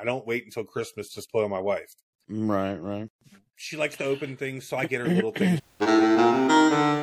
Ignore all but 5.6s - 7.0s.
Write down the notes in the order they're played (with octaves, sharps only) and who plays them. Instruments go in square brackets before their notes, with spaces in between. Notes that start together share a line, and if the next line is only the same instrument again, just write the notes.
[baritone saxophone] G#2
A2
A2
A#2
C3
D#3
D3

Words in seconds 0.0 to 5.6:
I don't wait until Christmas to spoil my wife Right, right. she likes to open things, so I get her little things.